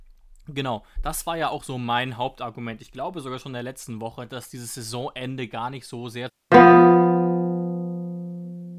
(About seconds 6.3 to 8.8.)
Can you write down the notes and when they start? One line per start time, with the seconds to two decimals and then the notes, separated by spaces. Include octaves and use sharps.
6.52 F3 B3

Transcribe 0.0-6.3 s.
Genau, das war ja auch so mein Hauptargument. Ich glaube sogar schon in der letzten Woche, dass dieses Saisonende gar nicht so sehr